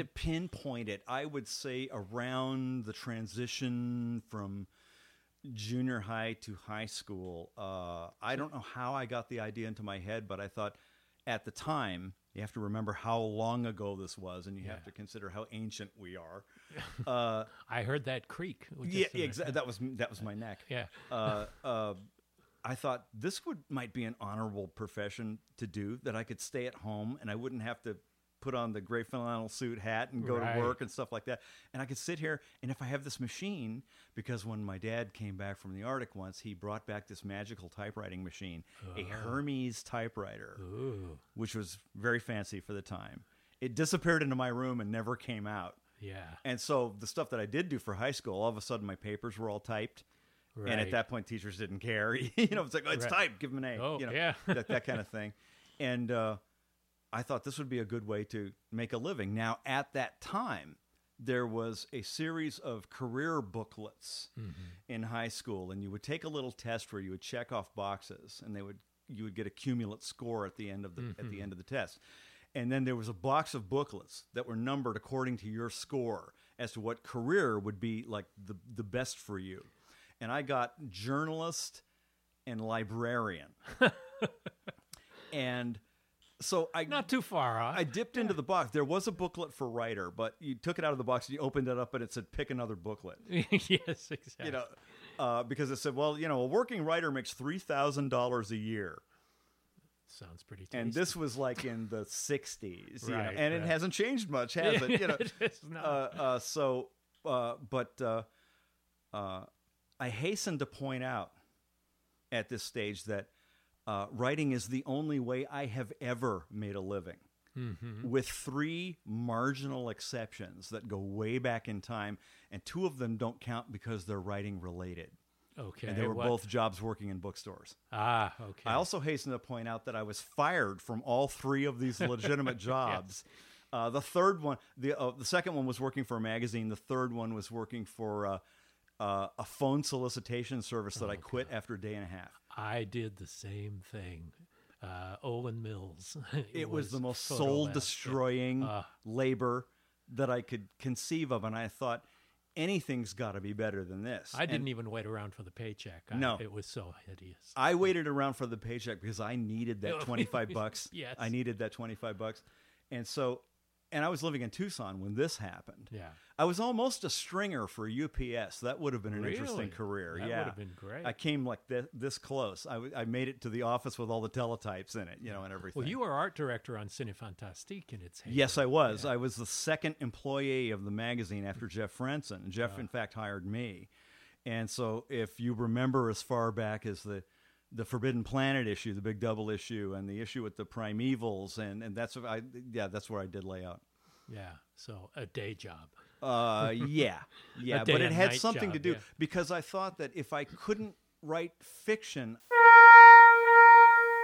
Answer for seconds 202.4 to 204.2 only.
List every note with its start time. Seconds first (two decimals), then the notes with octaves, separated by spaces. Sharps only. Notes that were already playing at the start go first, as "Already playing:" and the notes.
202.53 A#4
203.45 A#4